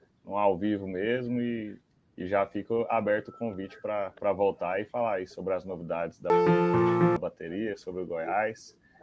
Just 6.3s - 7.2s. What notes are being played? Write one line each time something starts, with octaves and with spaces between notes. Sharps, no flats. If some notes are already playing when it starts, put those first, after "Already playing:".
Already playing: F3 A4
F3
A#2
F3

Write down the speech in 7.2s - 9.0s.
bateria, sobre o Goiás.